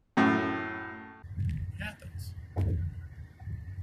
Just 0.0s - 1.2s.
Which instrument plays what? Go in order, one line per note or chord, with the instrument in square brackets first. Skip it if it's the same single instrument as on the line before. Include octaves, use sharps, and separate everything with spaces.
[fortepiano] F#2 A2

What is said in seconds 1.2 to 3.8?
happens.